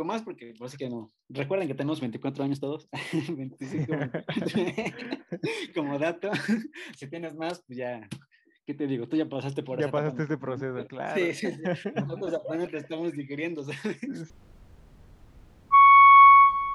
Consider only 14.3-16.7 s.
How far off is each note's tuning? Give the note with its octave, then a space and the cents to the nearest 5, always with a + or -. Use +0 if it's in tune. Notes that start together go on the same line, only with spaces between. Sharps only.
C#6 +0